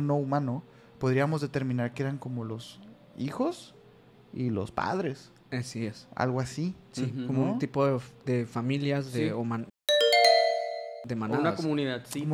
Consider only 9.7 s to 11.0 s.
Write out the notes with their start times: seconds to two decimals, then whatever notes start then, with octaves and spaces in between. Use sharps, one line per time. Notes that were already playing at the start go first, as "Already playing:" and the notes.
9.89 D5
10.01 A#4
10.13 F5
10.25 E5